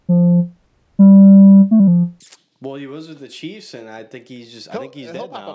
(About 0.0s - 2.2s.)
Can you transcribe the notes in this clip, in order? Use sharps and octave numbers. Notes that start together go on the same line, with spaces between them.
F3
G3
A3
G3
F3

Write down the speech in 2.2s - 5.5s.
Well, he was with the Chiefs, and I think he's just. I He'll- think he's dead now.